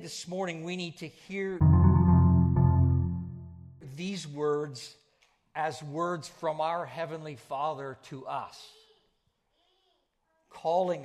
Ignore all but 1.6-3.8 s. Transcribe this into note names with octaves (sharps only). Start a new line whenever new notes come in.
F2 C3 D#3
F3
F#3
F3
F2 C3 F3
F2 C3 F3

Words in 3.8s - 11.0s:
these words as words from our Heavenly Father to us, calling